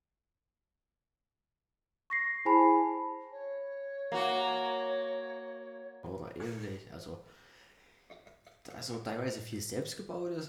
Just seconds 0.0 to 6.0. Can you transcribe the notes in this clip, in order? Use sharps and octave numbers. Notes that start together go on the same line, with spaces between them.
C#6 A#6 C7
E4 G#4 C5 G#5 A5 B5
C#5
A#3 F#4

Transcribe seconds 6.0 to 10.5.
oder ähnlich. Also, also teilweise viel selbst gebautes